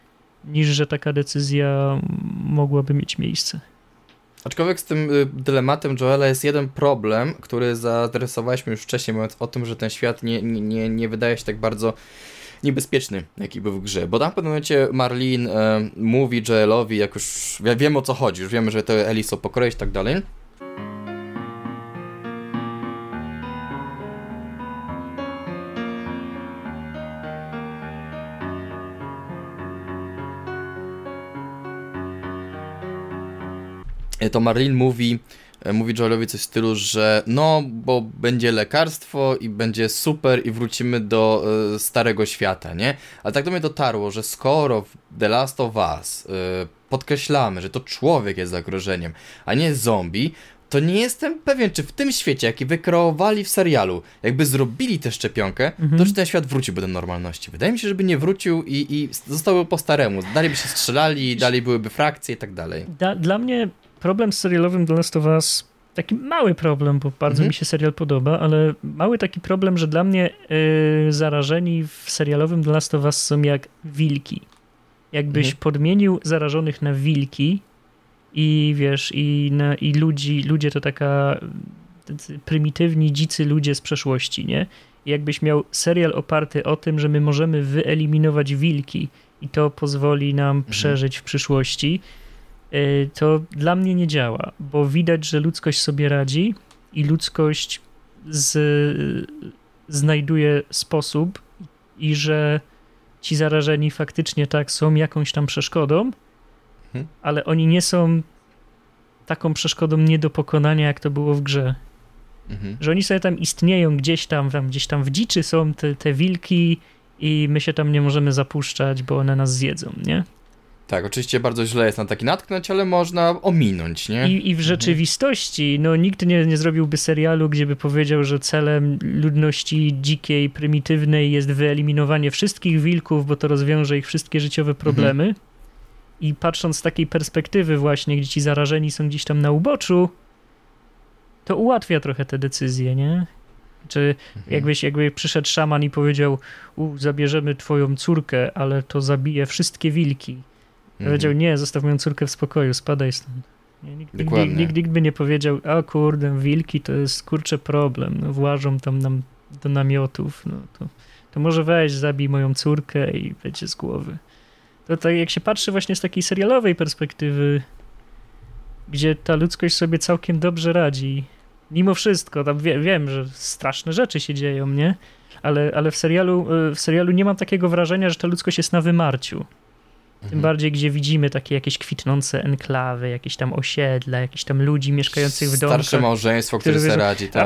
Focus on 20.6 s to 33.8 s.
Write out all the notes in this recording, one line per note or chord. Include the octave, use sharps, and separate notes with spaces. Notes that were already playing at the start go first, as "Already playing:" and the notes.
Already playing: F#3 C#4
G#2
F4
A#2
A#2
F3
A#3
A#2
A#2
D#2
B3
C#3
G#3
D#2
B3
F2
C#4
F3
A#3
F2
C#4
D#2
D#4
D#3
A#3
D#2
D#4
F#2
F#2
C#3
F3
F#2
F#2
C#3
F#4
F#3
C#4
C#3
F#4
F#2
F#2
D#3
F#3
F#2
F#2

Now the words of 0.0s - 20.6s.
niż że taka decyzja mogłaby mieć miejsce. Aczkolwiek z tym y, dylematem Joela jest jeden problem, który zaadresowaliśmy już wcześniej, mówiąc o tym, że ten świat nie, nie, nie wydaje się tak bardzo niebezpieczny, jaki był w grze. Bo tam w pewnym momencie Marlin e, mówi Joelowi, jak już ja wiem o co chodzi, już wiemy, że to Eliso pokroić i tak dalej,